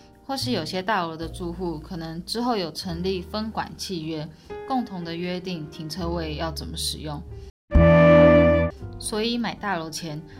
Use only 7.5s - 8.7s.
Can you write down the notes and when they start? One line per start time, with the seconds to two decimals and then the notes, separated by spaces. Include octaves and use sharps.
7.75 E2 E3 B3 D4 D5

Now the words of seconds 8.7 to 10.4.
所以买大楼前